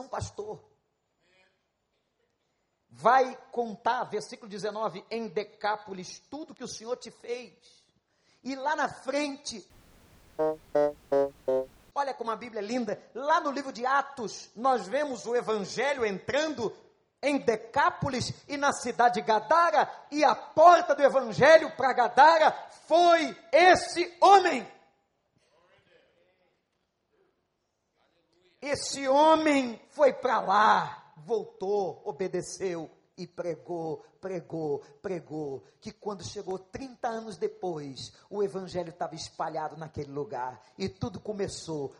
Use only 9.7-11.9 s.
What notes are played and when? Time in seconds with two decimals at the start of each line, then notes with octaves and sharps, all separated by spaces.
10.39 D#3
10.75 D3
11.12 C#3
11.48 C3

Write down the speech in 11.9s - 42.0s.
olha como a Bíblia é linda, lá no livro de Atos, nós vemos o Evangelho entrando em Decápolis e na cidade de Gadara, e a porta do Evangelho para Gadara foi esse homem. Esse homem foi para lá, voltou, obedeceu e pregou, pregou, pregou, que quando chegou 30 anos depois, o evangelho estava espalhado naquele lugar, e tudo começou